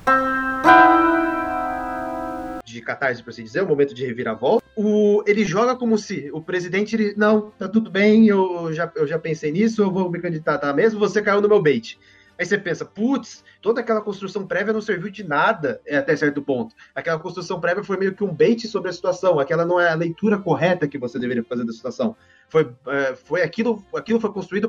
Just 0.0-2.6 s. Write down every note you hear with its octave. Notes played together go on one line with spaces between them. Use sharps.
C4
D#4 E4 F#5 G5